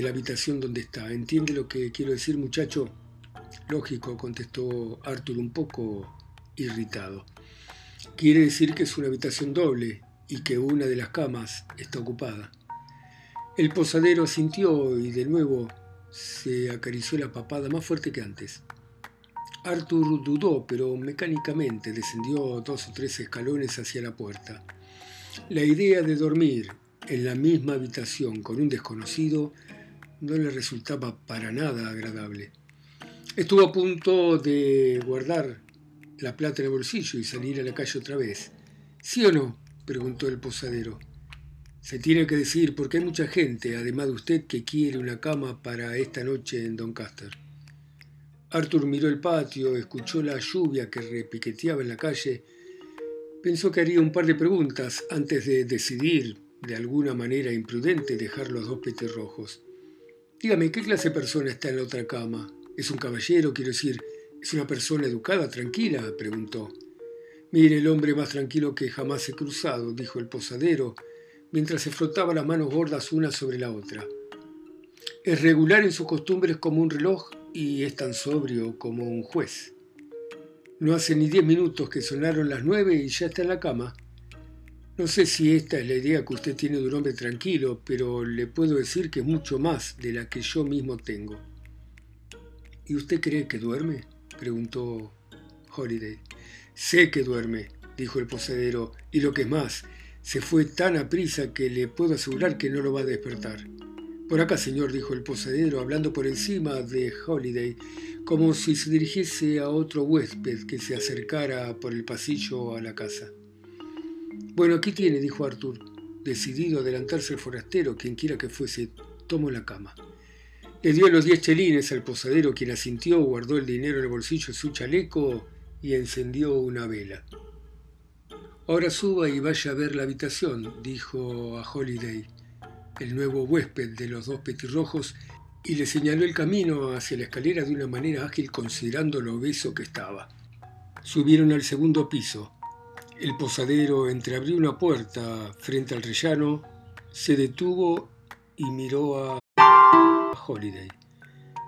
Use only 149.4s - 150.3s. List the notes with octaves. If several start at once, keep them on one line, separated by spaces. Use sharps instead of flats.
G4 A5 A#5 C6 D6 F6
E4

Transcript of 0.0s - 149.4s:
la habitación donde está. ¿Entiende lo que quiero decir, muchacho? Lógico, contestó Arthur un poco irritado. Quiere decir que es una habitación doble y que una de las camas está ocupada. El posadero asintió y de nuevo se acarició la papada más fuerte que antes. Arthur dudó, pero mecánicamente descendió dos o tres escalones hacia la puerta. La idea de dormir en la misma habitación con un desconocido no le resultaba para nada agradable. Estuvo a punto de guardar la plata en el bolsillo y salir a la calle otra vez. ¿Sí o no? preguntó el posadero. Se tiene que decir porque hay mucha gente, además de usted, que quiere una cama para esta noche en Doncaster. Arthur miró el patio, escuchó la lluvia que repiqueteaba en la calle, pensó que haría un par de preguntas antes de decidir, de alguna manera imprudente, dejar los dos petirrojos. Dígame, ¿qué clase de persona está en la otra cama? ¿Es un caballero? Quiero decir, ¿Es una persona educada, tranquila? preguntó. Mire, el hombre más tranquilo que jamás he cruzado, dijo el posadero, mientras se frotaba las manos gordas una sobre la otra. Es regular en sus costumbres como un reloj y es tan sobrio como un juez. No hace ni diez minutos que sonaron las nueve y ya está en la cama. No sé si esta es la idea que usted tiene de un hombre tranquilo, pero le puedo decir que es mucho más de la que yo mismo tengo. ¿Y usted cree que duerme? preguntó Holiday. Sé que duerme, dijo el posadero, y lo que es más, se fue tan a prisa que le puedo asegurar que no lo va a despertar. Por acá, señor, dijo el posadero, hablando por encima de Holiday, como si se dirigiese a otro huésped que se acercara por el pasillo a la casa. Bueno, aquí tiene, dijo Arthur, decidido a adelantarse el forastero, quien quiera que fuese, tomó la cama. Le dio los diez chelines al posadero, quien asintió, guardó el dinero en el bolsillo de su chaleco y encendió una vela. Ahora suba y vaya a ver la habitación, dijo a Holiday, el nuevo huésped de los dos petirrojos, y le señaló el camino hacia la escalera de una manera ágil considerando lo obeso que estaba. Subieron al segundo piso. El posadero entreabrió una puerta frente al rellano, se detuvo y miró a